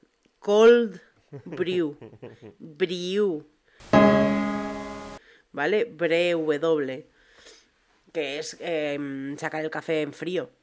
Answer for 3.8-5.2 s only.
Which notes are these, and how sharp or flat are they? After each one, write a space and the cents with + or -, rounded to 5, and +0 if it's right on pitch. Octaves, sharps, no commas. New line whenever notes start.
G#3 -15 C#4 +5 D#5 +40